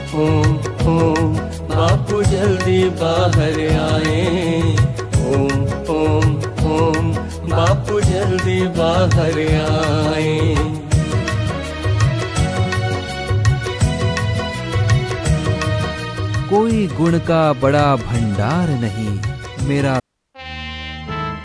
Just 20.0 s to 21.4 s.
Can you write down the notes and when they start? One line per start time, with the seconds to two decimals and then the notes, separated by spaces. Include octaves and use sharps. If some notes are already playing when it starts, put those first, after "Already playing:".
20.36 D#2 C4 C6
21.08 G#2 D#3 G#3 E4 A4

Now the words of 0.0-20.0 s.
ओम ओम, बापू जल्दी बाहर आए। ओम ओम ओम, बापू जल्दी बाहर आए। कोई गुण का बड़ा भंडार नहीं। मेरा